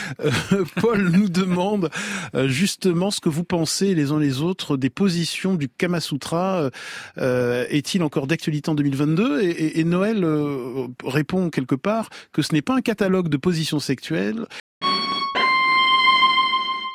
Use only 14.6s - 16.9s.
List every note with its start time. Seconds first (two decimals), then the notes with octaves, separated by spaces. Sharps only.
14.82 C#6
15.35 C6